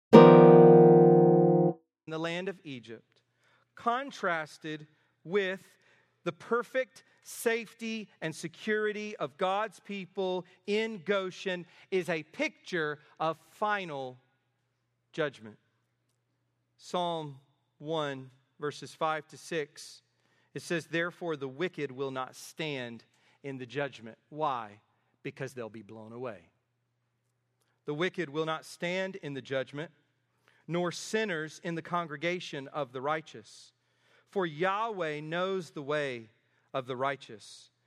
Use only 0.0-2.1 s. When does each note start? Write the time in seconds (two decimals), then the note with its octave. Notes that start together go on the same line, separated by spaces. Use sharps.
0.13 D#3 F3 B3 A#4 D5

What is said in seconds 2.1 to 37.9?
the land of Egypt, contrasted with the perfect safety and security of God's people in Goshen, is a picture of final judgment. Psalm 1 verses 5 to 6, it says, Therefore the wicked will not stand in the judgment. Why? Because they'll be blown away. The wicked will not stand in the judgment, nor sinners in the congregation of the righteous. For Yahweh knows the way of the righteous,